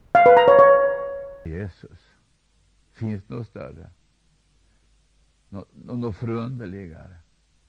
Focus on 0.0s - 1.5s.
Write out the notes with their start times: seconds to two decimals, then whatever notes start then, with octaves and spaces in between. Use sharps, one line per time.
0.15 F5
0.26 B4
0.37 A#5
0.48 C#5
0.59 C#5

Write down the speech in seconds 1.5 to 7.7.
Jesus? Finns det något större? Nå något förunderligare?